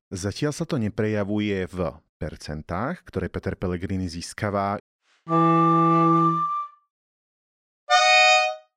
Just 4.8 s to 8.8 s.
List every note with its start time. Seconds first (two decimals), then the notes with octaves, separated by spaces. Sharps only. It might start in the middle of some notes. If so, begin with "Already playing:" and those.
5.29 E3 D6
7.90 D#5 F#5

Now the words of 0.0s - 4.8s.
Zatiaľ sa to neprejavuje v percentách, ktoré Peter Pellegrini získava.